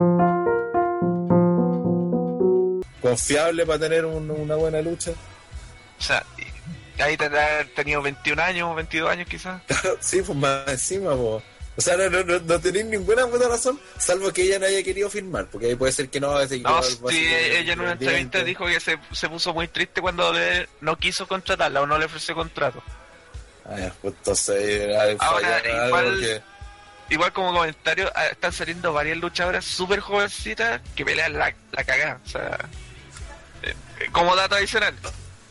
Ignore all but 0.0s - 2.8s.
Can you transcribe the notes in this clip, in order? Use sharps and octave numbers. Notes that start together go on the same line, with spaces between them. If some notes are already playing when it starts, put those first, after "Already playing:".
Already playing: F3
F4
A#4
F4
F3
F3
B3
F3
B3
F#3